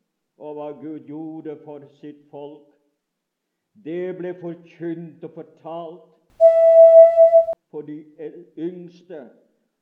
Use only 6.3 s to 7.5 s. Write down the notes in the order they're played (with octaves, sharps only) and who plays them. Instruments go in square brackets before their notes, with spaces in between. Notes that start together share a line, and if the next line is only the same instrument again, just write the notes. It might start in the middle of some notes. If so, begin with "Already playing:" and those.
[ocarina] E5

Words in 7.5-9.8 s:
for de yngste,